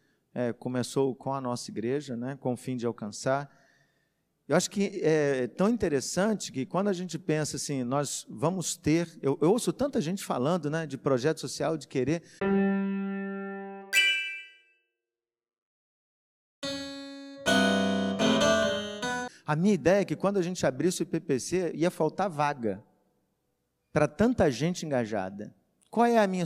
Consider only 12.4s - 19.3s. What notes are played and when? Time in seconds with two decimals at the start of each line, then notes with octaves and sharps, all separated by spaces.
12.41 G3
13.93 G6 B6 D7 E7 F#7
16.63 C#4
17.46 G2 C3 F#4 D#5 F#5 G#5
18.19 A2 C3 E3 G#3 A3
18.41 A3 D4 C5 D5
18.62 G#3
19.03 B3